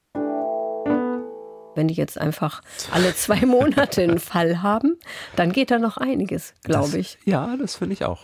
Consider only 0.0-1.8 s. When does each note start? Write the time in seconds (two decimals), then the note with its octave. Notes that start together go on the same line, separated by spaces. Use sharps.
0.15 E3 A3 D4 G4
0.86 D4
0.90 B3